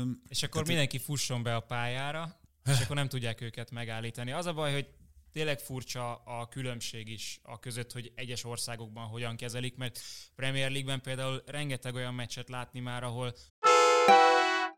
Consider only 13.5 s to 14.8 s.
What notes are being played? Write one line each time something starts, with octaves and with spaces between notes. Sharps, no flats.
F4 G#4 A4 B4 E6
E4 F#4 G5